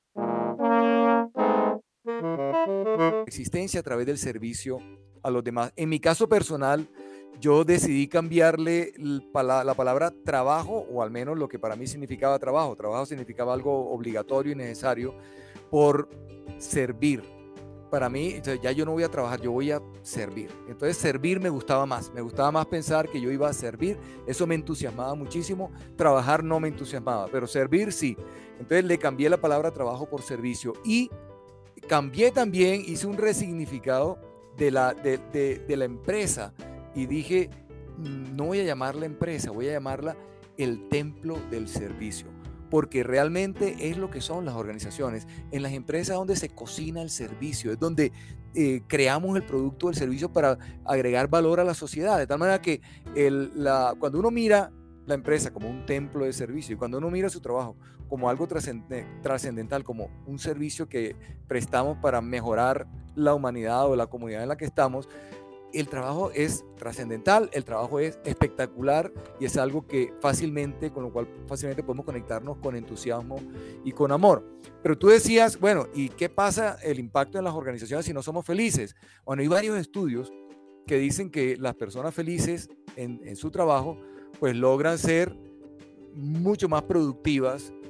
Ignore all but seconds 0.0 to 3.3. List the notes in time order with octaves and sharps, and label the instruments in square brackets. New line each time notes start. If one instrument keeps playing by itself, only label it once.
[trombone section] A#2 E3 G#3
A#3 C#4
G#3 A3 B3 C4 D#4
[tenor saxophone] A#3
E3
C#3
E4
G3
A3
E3
A3